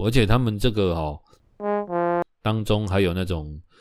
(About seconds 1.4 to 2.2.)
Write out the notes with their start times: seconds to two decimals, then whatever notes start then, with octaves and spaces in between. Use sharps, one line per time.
1.61 G#3
1.90 F3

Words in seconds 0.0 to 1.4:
而且他们这个哈